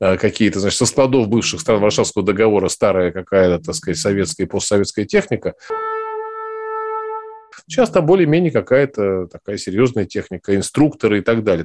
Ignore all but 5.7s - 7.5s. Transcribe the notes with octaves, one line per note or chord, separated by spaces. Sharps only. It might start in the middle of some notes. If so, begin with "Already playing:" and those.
Already playing: A4
A4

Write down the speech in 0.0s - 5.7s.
э, какие-то, значит, со складов бывших стран Варшавского договора старая какая-то, так сказать, советская и постсоветская техника,